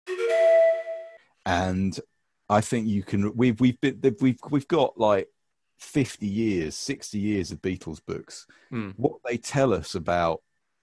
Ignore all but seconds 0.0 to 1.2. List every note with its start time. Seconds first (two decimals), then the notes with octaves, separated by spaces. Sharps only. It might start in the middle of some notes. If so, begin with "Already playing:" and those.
0.07 F#4
0.18 A#4
0.29 E5